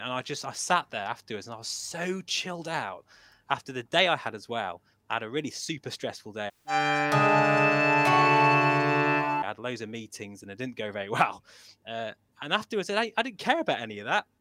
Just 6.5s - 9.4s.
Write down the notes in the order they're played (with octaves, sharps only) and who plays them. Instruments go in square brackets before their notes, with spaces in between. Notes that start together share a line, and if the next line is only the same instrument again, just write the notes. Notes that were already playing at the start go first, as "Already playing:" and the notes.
[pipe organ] D3 [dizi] G5
[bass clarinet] C#3 [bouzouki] G#3 [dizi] A5
[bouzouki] A3 F#4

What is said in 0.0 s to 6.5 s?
And I just I sat there afterwards, and I was so chilled out after the day I had as well. I had a really super stressful day.